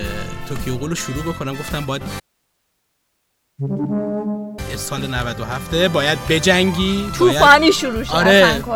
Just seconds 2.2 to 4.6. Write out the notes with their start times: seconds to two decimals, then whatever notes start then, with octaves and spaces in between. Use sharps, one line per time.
3.59 C#3
3.69 G3
3.78 D4
3.88 G#3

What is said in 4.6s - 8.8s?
سال 97 باید بجنگی باید توفانی شروع شد آره.